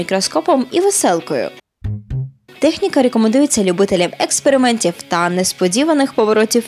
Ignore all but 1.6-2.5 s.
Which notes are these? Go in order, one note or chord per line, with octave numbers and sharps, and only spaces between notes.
G#2
C3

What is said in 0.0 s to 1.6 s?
мікроскопом і веселкою.